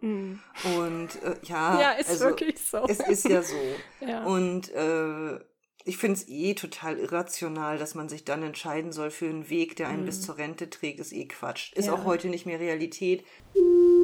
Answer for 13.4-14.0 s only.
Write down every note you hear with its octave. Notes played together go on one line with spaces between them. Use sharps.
G4
F4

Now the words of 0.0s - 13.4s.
Mm. Und äh, ja, ja, ist also, wirklich so. Es ist ja so. ja. Und äh, ich finde es eh total irrational, dass man sich dann entscheiden soll für einen Weg, der einen Mm. bis zur Rente trägt, ist eh Quatsch. Ist Ja. auch heute nicht mehr Realität.